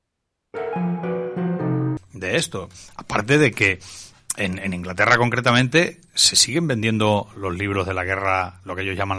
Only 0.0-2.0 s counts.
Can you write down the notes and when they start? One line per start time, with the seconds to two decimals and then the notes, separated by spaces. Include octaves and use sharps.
0.54 A4 A#4 C#5 E5 F#5
0.73 F3 G#5
1.03 F#4 B4 D5
1.36 F3 F#4 C5
1.59 C3 D#4 A4